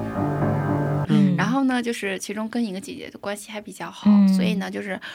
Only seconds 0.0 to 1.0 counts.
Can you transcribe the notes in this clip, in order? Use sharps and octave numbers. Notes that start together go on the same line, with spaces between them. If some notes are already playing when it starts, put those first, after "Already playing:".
Already playing: A1
G2 D3
A1
G2 D3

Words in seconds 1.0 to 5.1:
嗯。然后呢，就是其中跟一个姐姐的关系还比较好，嗯。所以呢，就是